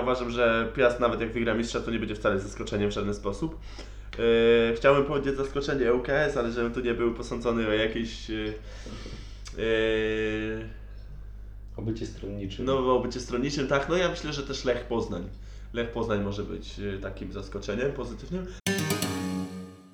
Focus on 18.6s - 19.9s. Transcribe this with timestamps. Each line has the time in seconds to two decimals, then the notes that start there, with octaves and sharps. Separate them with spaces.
18.66 G3
18.78 D#3
18.90 G#3
19.02 F#2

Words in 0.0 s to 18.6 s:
uważam, że Piast nawet jak wygra mistrza, to nie będzie wcale zaskoczeniem w żaden sposób. E, Chciałbym powiedzieć zaskoczenie ŁKS, ale żebym tu nie był posądzony o jakieś e, e, O bycie stronniczym. no o bycie stronniczym, tak, no ja myślę, że też Lech Poznań. Lech Poznań może być takim zaskoczeniem pozytywnym,